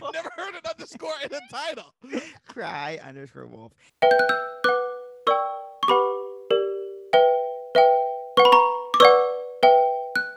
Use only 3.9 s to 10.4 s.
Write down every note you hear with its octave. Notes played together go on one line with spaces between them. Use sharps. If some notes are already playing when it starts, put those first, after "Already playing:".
B4 E5 G5
G6
F#6
E6 G6
B4 F#5 D6 F#6
A#4 D5 G5 C#6 E6
C#6
G4 B4 F#5 B5 D6
G4 A#4 D5
B4 E5 G5
B4 E5 G5
B4 F#5 C#6
B5
A#5 C#6
D6
B4 D5 F#5 C#6 E6
B4 E5 G5
F#6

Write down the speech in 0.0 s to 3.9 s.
I've never heard an underscore in a title. Cry underscore Wolf,